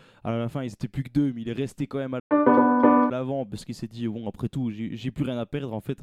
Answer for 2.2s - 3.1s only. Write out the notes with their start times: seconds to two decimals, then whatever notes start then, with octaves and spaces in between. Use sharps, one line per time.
2.31 D4
2.46 B3 D4
2.57 B3 D4
2.83 B3 D4